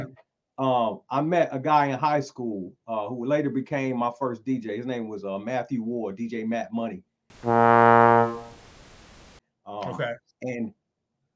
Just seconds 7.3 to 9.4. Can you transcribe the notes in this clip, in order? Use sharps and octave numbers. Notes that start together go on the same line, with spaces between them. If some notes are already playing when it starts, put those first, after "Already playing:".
A#2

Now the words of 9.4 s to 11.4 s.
Um, Okay. and